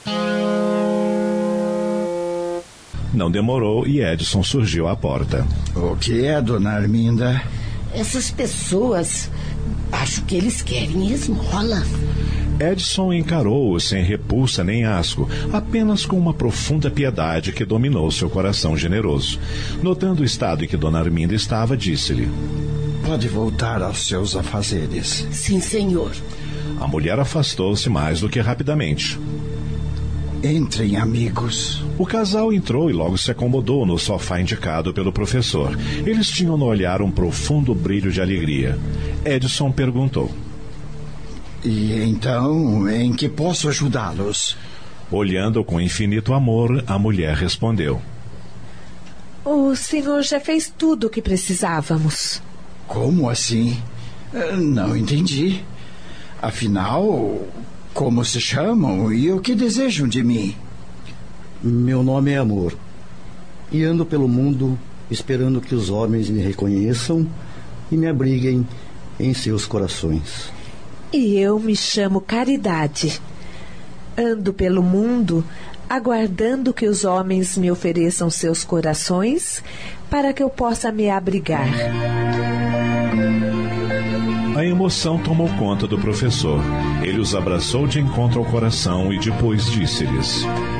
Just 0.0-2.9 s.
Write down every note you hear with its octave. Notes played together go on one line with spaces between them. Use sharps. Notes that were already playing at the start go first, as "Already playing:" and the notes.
F3 G#3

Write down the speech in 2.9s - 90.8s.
Não demorou e Edson surgiu à porta. O que é, dona Arminda? Essas pessoas. Acho que eles querem esmola. Edson encarou-o sem repulsa nem asco, apenas com uma profunda piedade que dominou seu coração generoso. Notando o estado em que Dona Arminda estava, disse-lhe: Pode voltar aos seus afazeres. Sim, senhor. A mulher afastou-se mais do que rapidamente. Entrem, amigos. O casal entrou e logo se acomodou no sofá indicado pelo professor. Eles tinham no olhar um profundo brilho de alegria. Edson perguntou: e então, em que posso ajudá-los? Olhando com infinito amor, a mulher respondeu: O senhor já fez tudo o que precisávamos. Como assim? Eh, não entendi. Afinal, como se chamam e o que desejam de mim? Meu nome é Amor. E ando pelo mundo esperando que os homens me reconheçam e me abriguem em seus corações. E eu me chamo Caridade. Ando pelo mundo aguardando que os homens me ofereçam seus corações para que eu possa me abrigar. A emoção tomou conta do professor. Ele os abraçou de encontro ao coração e depois disse-lhes: